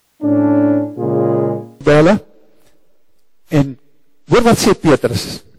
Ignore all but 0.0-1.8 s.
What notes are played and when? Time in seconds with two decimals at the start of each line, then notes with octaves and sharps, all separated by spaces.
0.22 A2 C#4 D4
0.98 A#2 C#3 G#3 F4 G#4